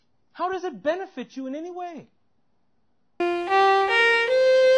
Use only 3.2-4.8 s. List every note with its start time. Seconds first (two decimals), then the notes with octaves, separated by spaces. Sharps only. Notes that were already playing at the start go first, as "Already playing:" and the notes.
Already playing: F4
3.49 G4
3.90 A#4
4.29 C5